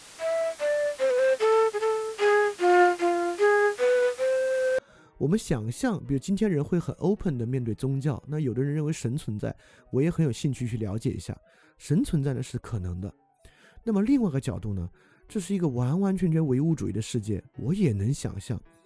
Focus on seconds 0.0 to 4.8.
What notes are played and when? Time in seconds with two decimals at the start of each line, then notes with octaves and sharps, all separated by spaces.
0.20 E5
0.61 D5
1.00 C5
1.10 B4
1.19 C5
1.40 A4
1.73 G#4
1.81 A4
2.19 G#4
2.60 F4
3.00 F4
3.39 G#4
3.79 B4
4.19 C5